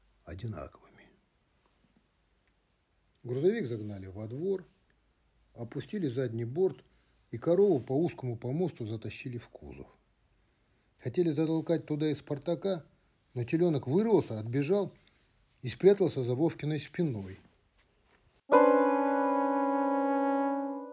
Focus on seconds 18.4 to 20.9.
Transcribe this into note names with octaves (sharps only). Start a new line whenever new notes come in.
C#4 D4 B4 C5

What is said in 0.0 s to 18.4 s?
одинаковыми. Грузовик загнали во двор, опустили задний борт и корову по узкому помосту затащили в кузов. Хотели затолкать туда и Спартака, но теленок вырвался, отбежал и спрятался за Вовкиной спиной–